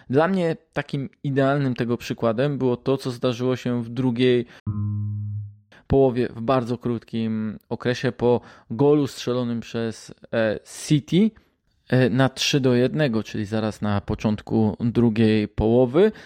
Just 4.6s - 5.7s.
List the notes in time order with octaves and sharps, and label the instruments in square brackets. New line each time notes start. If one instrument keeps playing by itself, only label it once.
[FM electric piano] G#2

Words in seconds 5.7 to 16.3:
połowie, w bardzo krótkim okresie po golu strzelonym przez e, City na 3 do 1, czyli zaraz na początku drugiej połowy,